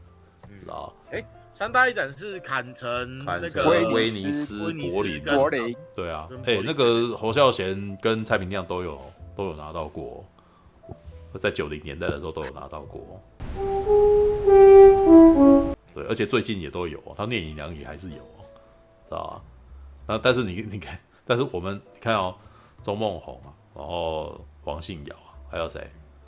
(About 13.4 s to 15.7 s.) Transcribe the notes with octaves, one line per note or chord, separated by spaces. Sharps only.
G4
G#4
G4
E4
C#4